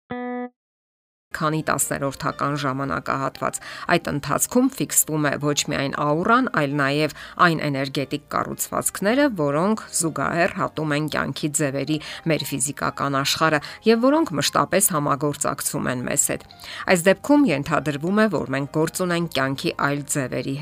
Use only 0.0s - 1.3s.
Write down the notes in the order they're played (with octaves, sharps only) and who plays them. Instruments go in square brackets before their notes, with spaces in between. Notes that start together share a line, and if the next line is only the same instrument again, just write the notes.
[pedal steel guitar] B3